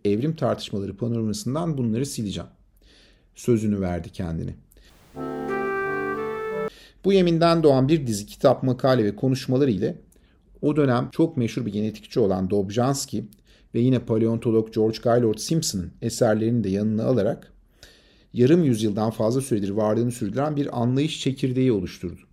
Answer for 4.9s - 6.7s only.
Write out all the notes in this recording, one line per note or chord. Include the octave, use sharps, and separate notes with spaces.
D2 D3 A3 C4 E4
G4
G2 D3 A3 D4
A4
E3 G3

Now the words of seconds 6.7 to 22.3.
Bu yeminden doğan bir dizi kitap, makale ve konuşmalar ile o dönem çok meşhur bir genetikçi olan Dobzhansky ve yine paleontolog George Gaylord Simpson'ın eserlerini de yanına alarak yarım yüzyıldan fazla süredir varlığını sürdüren bir anlayış çekirdeği oluşturdu.